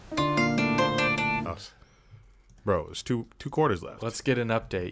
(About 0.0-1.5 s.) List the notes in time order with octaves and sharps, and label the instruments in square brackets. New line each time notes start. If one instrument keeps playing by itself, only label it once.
[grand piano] D#4
[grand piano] D3 D4 [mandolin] F4
[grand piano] A#2 A#3 [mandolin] F5
[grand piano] A2 A3 [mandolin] D4
[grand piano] A#2 A#3 [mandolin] C5
[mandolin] D4
D4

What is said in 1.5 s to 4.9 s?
playoffs. Bro, it's two two quarters left. Let's get an update.